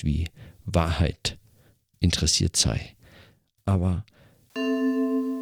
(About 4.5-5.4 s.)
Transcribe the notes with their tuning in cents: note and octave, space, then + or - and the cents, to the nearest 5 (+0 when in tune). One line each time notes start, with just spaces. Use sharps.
C4 +0 A4 +0 E5 +10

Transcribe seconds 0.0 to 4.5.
wie Wahrheit interessiert sei. Aber